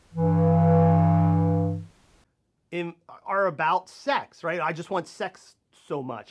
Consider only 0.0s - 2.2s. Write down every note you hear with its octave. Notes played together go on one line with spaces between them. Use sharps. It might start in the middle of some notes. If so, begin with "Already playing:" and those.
G2 E3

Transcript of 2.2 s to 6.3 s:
in, are about sex, right? I just want sex so much.